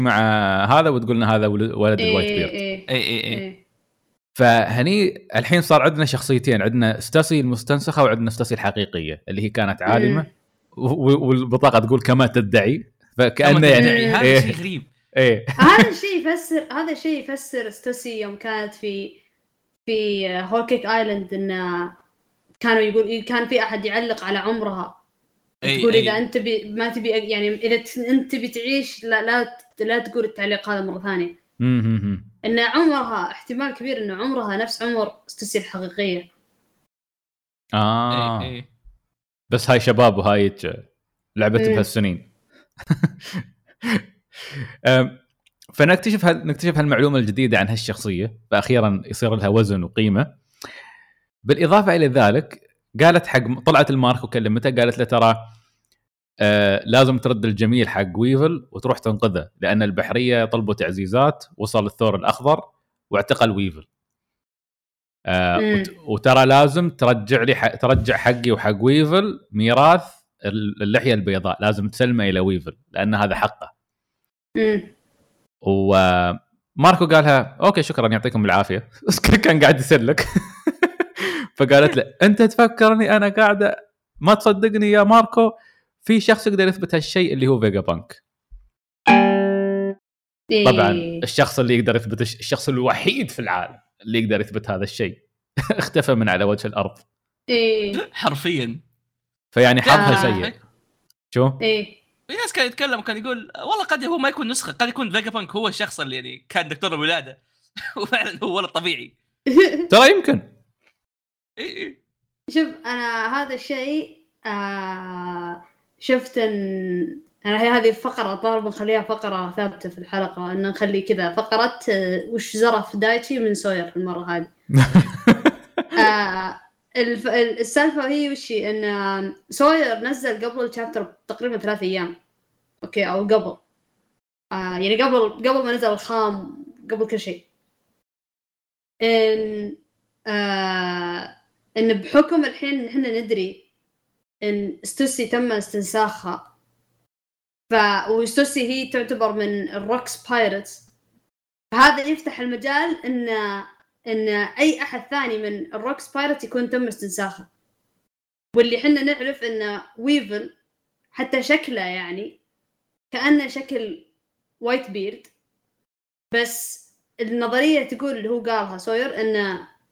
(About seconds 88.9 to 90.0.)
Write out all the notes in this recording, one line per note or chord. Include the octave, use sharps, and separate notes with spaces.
G3 A#3 G5 G#5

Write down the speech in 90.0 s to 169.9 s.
طبعا الشخص اللي يقدر يثبت الش- الشخص الوحيد في العالم اللي يقدر يثبت هذا الشيء. اختفى من على وجه الأرض. إيه حرفيا. فيعني حظها آه. سيء. شو؟ إيه في ناس كان يتكلم وكان يقول والله قد هو ما يكون نسخة قد يكون فيجا بانك هو الشخص اللي يعني كان دكتور الولادة. وفعلا هو ولد طبيعي. ترى يمكن. إي إي. شوف أنا هذا الشيء آه شفت إن أنا هي هذه الفقره طالب نخليها فقرة ثابتة في الحلقة إن نخلي كذا. فقرة آه، وش زرف دايتشي من سوير المرة هذه. آه الف... ال- السالفة هي وش هي؟ إن سوير نزل قبل ال chapter تقريبا ثلاث أيام. okay أو قبل. آه يعني قبل قبل ما نزل الخام قبل كل شيء. إن آه إن بحكم الحين إحنا ندري إن ستوسي تم استنساخها. ف وستوسي هي تعتبر من ال Rocks Pirates هذا يفتح المجال إن إن أي أحد ثاني من ال Rocks Pirates يكون تم استنساخه. واللي إحنا نعرف إن ويفل حتى شكله يعني كأنه شكل Whitebeard بس النظرية تقول اللي هو قالها سوير إن